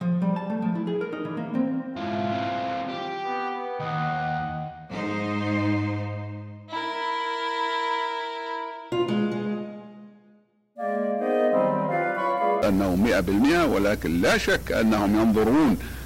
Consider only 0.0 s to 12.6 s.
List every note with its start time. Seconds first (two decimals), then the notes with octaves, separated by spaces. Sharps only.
0.01 F3
0.22 G3
0.36 A5
0.50 A3
0.62 F3
0.75 E4
0.87 G#4
1.01 A#4
1.12 D#4
1.25 E3
1.37 A#3
1.55 C4
1.96 G#2 E4 F4
2.30 E3 C4
2.88 G4
3.24 B3
3.80 D#2 D#5 F#5
4.90 G#2 D#4 C5
6.69 E4 A#4
8.92 F4
9.08 G#3
9.32 G#3
10.78 G#3 A#3 D5
11.19 A#3 B3 D#4 G#4 C5 D#5
11.53 C3 D#3 F#3 G3 C4
11.90 F4 B4 D5 F5
12.17 C#4 E4 F4 F5 B5 C#6
12.39 E2 G3 A3 G#4 D5 F5